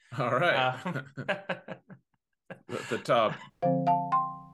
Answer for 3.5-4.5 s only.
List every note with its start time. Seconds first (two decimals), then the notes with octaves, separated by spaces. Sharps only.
3.62 D3 F3 C4 C5 F5
3.87 F5 A5
4.12 G5 C6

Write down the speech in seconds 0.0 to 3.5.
All right. Um, the top